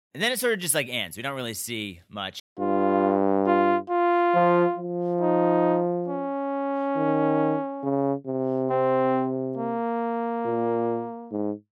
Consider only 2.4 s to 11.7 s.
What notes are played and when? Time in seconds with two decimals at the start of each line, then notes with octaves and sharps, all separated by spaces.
2.59 G2 F4
3.46 F4
3.90 F4
4.34 F3
4.77 F3
5.21 D#4
6.09 C#4
6.96 D#3
7.83 C#3
8.27 C3
8.70 C4
9.57 A#3
10.45 A#2
11.32 G#2